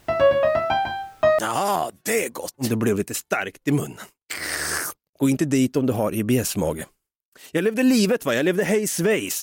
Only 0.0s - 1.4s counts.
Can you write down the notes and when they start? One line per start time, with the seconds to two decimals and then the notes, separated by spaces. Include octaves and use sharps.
0.08 E5
0.20 C#5
0.31 C#5
0.43 D#5
0.55 E5
0.70 G5
0.85 G5
1.23 D#5